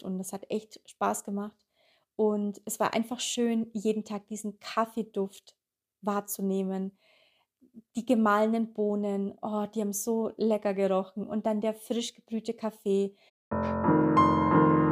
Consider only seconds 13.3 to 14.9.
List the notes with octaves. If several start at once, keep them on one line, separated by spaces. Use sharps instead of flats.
F1
F2 D#3
F1 C6
F2 D#3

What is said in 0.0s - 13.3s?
und das hat echt Spaß gemacht. Und es war einfach schön, jeden Tag diesen Kaffeeduft wahrzunehmen. Die gemahlenen Bohnen, oh, die haben so lecker gerochen. Und dann der frisch gebrühte Kaffee